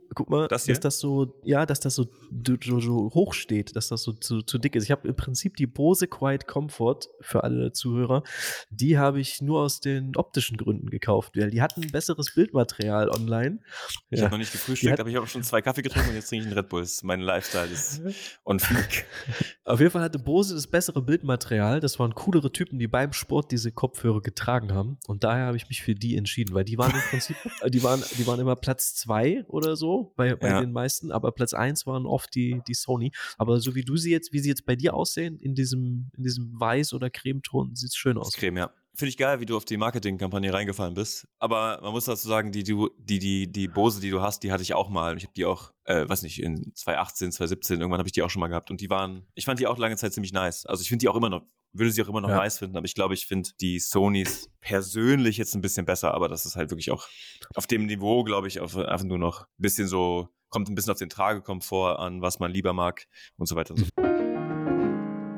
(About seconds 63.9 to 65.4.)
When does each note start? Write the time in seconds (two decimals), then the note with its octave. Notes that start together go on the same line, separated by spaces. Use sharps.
63.98 F#4
64.03 D#4 F4
64.19 A#3
64.35 D#3
64.50 D#3
64.66 C#4 F4
64.78 F4
64.83 G#3